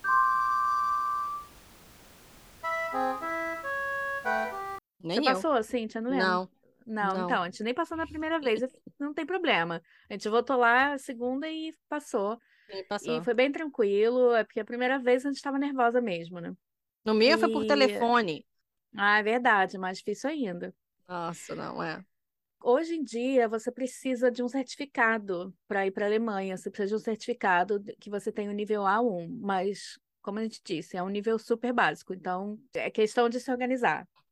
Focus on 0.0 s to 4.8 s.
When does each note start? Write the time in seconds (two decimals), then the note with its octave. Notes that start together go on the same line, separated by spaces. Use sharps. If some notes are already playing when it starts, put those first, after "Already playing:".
0.04 C6 D6 G6
2.64 E5 B5
2.93 C4 G#4
3.22 E4 E5
3.64 C#5
4.25 A3 B4 F#5 G5
4.52 G4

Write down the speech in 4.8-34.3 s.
Nem você eu. passou, Cintia? Não lembro. Não. Não, não, então, a gente nem passou na primeira vez, não tem problema. A gente voltou lá a segunda e passou. E passou. E foi bem tranquilo, é porque a primeira vez a gente estava nervosa mesmo, né? No meu e... foi por telefone. Ah, é verdade, mais difícil ainda. Nossa, não é. Hoje em dia, você precisa de um certificado para ir para a Alemanha. Você precisa de um certificado que você tem o nível A1, mas, como a gente disse, é um nível super básico. Então, é questão de se organizar.